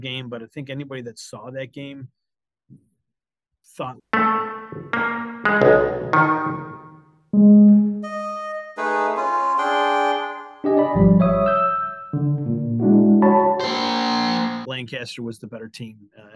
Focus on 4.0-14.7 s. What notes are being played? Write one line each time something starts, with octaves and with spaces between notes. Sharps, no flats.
A3
A#3
G#3
B1
D#3
G#3
D#5
A3 D#4 G#4 B4
C#4 F4
D4 G#4 G5 C6
D4 G4 D#5 G#5
D5 B5
G#1 F3 G3
C#5 E5 D#6
E6 G6
D3
A#2
G#3 D4 E4 F#4
F#4 C#5 A5 B5
A#3 C5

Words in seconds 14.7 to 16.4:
Lancaster was the better team uh,